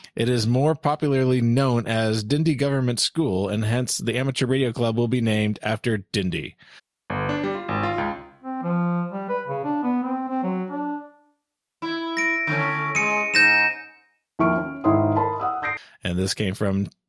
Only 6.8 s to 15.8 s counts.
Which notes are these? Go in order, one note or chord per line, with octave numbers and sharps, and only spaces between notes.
G1
D4
G3
F4
G#1
F4
C#2
C4
F3
G3
B4
C#3
D4
B3
C4
C4
F#3
D4
E4
A#6 D7
D3 A3 C#4
G#3 C#7 D#7
G#2 G6 A#6 E7
D#2 F3 E5 C#6 F6 D7
C#4
G#2 D#3 E4 C#5 C6 D#6
A#4 D#5 A5 B5 C6
F#5 D#6 E6
D#6 G6 A#6 C7 D7